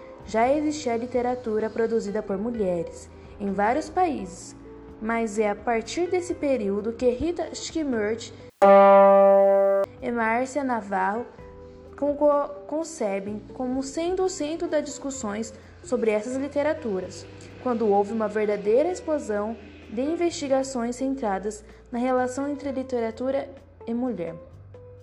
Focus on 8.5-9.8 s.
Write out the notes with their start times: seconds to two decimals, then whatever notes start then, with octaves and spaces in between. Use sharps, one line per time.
8.62 G3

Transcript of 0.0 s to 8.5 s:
já existia literatura produzida por mulheres em vários países, mas é a partir desse período que Rita Schmidt